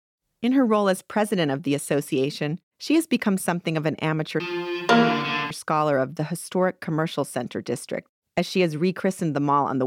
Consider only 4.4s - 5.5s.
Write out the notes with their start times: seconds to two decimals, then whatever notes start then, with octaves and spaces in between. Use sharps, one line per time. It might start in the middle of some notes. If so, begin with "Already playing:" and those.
Already playing: F3
4.89 E3 A#3
5.07 D3
5.25 D3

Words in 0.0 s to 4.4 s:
In her role as president of the association, she has become something of an amateur